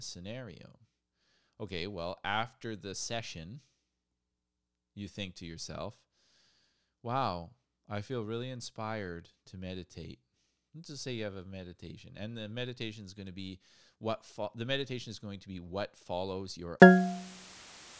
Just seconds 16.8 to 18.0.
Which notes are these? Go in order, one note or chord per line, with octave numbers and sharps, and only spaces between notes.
F#3 F5 G#6